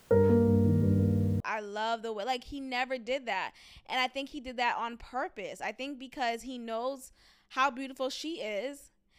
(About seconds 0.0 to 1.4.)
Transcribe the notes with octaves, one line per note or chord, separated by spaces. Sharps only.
G2 A#4
A#3
G2
D#3
G2
A#3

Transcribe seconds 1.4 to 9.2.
I love the way like he never did that. And i think he did that on purpose. I think because he knows how beautiful she is